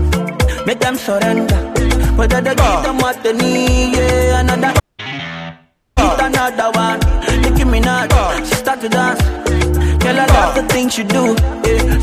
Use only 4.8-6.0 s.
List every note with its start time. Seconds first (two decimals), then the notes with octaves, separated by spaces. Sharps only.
5.00 G#2
5.06 C3
5.12 C#3
5.19 E2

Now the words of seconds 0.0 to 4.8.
Make them surrender. Whether they give ah. them what they need, yeah, another ah.